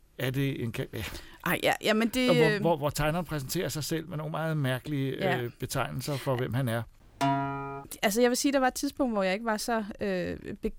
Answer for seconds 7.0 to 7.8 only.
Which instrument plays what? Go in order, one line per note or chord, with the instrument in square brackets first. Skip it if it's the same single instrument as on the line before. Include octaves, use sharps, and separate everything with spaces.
[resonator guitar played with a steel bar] C#3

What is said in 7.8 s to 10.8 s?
Altså, jeg vil sige, der var et tidspunkt, hvor jeg ikke var så øh, be,